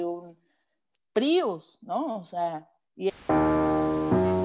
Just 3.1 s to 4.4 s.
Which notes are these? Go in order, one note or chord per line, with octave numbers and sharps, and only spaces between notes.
D#2 D#3
F#2 F#3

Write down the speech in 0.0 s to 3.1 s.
un Prius, ¿no? O sea, y